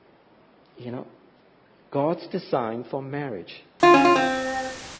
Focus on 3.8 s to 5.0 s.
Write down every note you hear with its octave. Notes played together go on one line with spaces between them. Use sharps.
F4
C#4
F4
C4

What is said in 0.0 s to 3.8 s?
you know, God's design for marriage